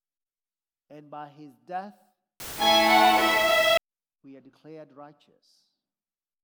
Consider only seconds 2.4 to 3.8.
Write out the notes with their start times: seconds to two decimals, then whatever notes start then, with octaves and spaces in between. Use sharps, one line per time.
2.59 A3 E4 A4 G#5
2.89 F#5
3.18 E5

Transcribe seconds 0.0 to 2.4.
and by his death,